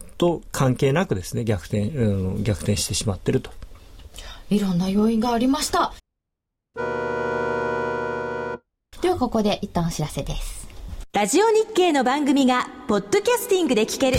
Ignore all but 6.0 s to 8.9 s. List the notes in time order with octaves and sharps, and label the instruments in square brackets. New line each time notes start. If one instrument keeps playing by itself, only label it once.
[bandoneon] D#2 B2 A#4 B4